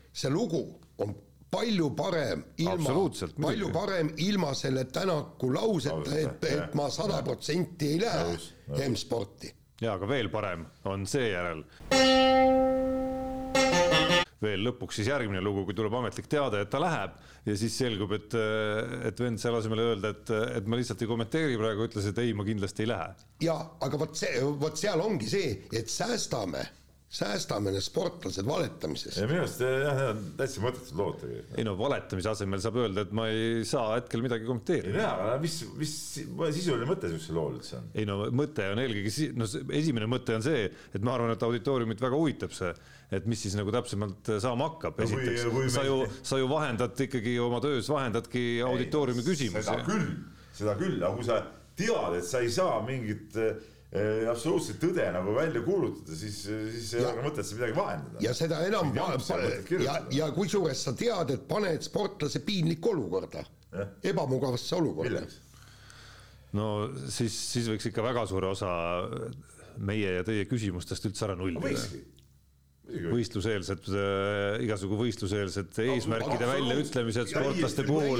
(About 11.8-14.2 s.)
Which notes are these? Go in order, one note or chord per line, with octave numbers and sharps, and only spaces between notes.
C4
C4
F3
D#3
F3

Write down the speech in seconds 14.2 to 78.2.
veel lõpuks siis järgmine lugu, kui tuleb ametlik teade, et ta läheb ja siis selgub, et, et vend selle asemel öelda, et, et ma lihtsalt ei kommenteeri praegu, ütles, et ei, ma kindlasti ei lähe. ja aga vot see, vot seal ongi see, et säästame, säästame need sportlased valetamisest. ja minu arust jah, need on täitsa mõttetud lood tegelikult. ei no valetamise asemel saab öelda, et ma ei saa hetkel midagi ei kommenteerida. tea, aga mis, mis sisuline mõte sihukesel lool üldse on? ei no mõte on eelkõige si-, no see- esimene mõte on see, et ma arvan, et auditooriumit väga huvitab see, et mis siis nagu täpsemalt saama hakkab, No kui- esiteks kui. sa me- ju, sa ju vahendad ikkagi oma töös, vahendadki auditooriumi küsimusi seda. küll, seda küll, aga kui sa tead, et sa ei saa mingit äh, absoluutset tõde nagu välja kuulutada, siis, siis ei Ja- ole mõtet seal midagi vahendada. ja seda enam ja, kirjutada. ja kusjuures sa tead, et paned sportlase piinlikku olukorda ebamugavasse olukorda. no siis, siis võiks ikka väga suure osa meie ja teie küsimustest üldse ära nullida. võikski. Võistluseelsed äh,, igasugu võistluseelsed eesmärkide väljaütlemised sportlaste puhul.